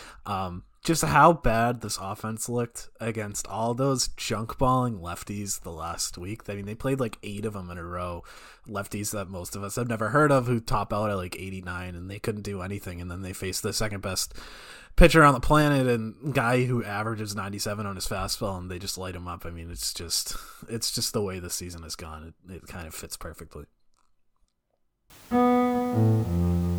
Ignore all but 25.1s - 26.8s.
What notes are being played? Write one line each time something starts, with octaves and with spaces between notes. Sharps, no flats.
B3
A2
F2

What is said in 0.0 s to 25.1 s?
um, just how bad this offense looked against all those junk balling lefties the last week. I mean, they played like eight of them in a row. Lefties that most of us have never heard of who top out at like 89 and they couldn't do anything. And then they faced the second best pitcher on the planet and guy who averages 97 on his fastball and they just light him up. I mean, it's just, it's just the way the season has gone. It, it kind of fits perfectly.